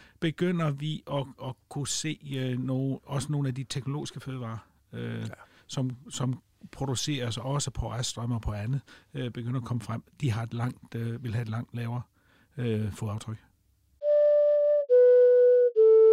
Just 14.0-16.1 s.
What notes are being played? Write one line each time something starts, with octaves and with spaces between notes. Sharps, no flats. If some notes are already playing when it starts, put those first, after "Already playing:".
D5
B4
A4